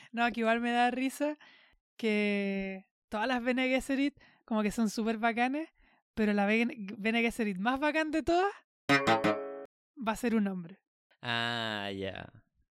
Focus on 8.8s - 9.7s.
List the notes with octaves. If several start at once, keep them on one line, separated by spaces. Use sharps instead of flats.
C#3
A2
G#2